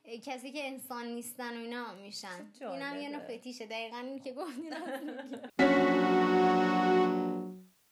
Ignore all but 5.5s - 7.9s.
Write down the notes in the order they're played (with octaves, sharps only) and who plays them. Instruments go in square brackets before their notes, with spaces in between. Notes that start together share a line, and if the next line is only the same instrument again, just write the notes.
[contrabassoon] A#1 [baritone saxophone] F#3 [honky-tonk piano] C#4 B6 [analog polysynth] F#4